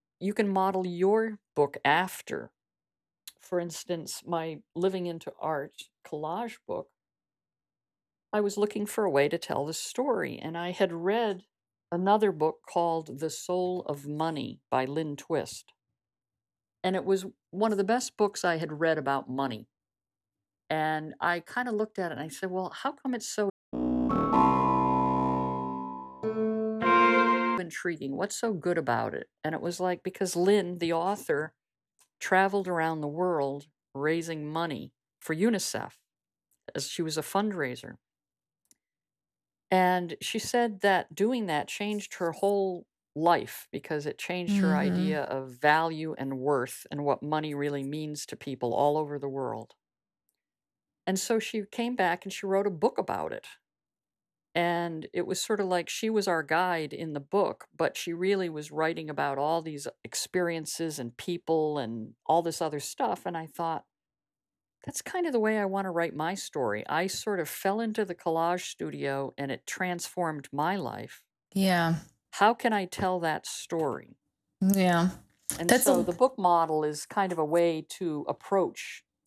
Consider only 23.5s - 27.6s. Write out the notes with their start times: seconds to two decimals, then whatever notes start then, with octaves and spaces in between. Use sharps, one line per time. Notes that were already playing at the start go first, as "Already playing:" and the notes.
23.73 B1
24.09 D#1 C#6 E6
24.33 C2 A5 B5 C6
26.23 A3
26.82 A#3 F4 A#4 C5